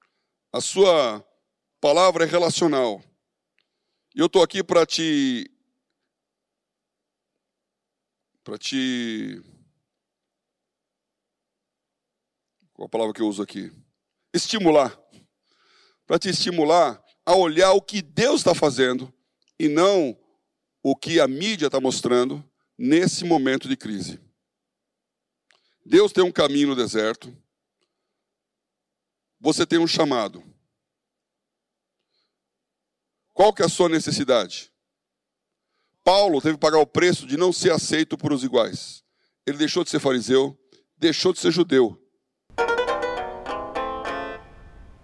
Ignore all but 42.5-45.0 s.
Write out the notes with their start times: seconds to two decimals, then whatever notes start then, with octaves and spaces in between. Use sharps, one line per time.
42.58 B2 F#3 A3 A#4
42.68 A#4
42.78 B4
42.87 C3 E3 G3 C5
43.02 B4
43.17 B2 F#3 A#3
43.46 C3 E3 G#3
43.75 E3 A3 C4
44.05 C#3 F3 A3